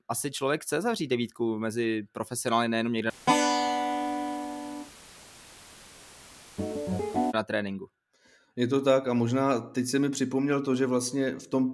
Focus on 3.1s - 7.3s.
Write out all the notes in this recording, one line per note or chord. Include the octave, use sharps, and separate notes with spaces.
B3 D4
A3 D#4 F#4
D4
G#2 F#3
A3 G#4
B3 D4 F#4 E5 F#5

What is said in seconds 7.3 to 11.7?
na tréninku. Je to tak a možná teď se mi připomněl to, že vlastně v tom